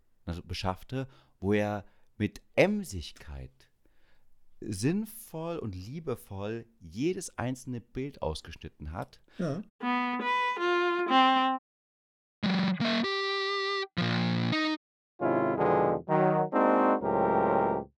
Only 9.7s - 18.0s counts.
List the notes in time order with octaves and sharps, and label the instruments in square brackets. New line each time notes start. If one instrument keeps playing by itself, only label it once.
[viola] B3
B4
F4
C4
[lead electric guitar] F#3 G#3
A#3 E5
G4
A#2 F3
D#4
[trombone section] G#2 C3 D#3 C#4 E4 F4
E2 B2 D3 D#3 F3 G#3
D#3 F#3
G#3 A#3 C4 D4 D#4 F#4
C#2 A2 F#3 C4 G4 A#4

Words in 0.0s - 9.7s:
also beschaffte, wo er mit Emsigkeit sinnvoll und liebevoll jedes einzelne Bild ausgeschnitten hat, ja.